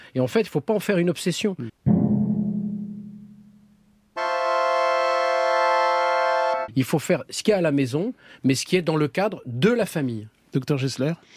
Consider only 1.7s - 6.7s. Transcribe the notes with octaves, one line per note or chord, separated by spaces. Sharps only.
C3 F3 G#3 A3
F4 C5 E5 A5 C6 C#6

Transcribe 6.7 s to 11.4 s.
Il faut faire ce qu'il y a à la maison, mais ce qui est dans le cadre de la famille. Docteur Gessler.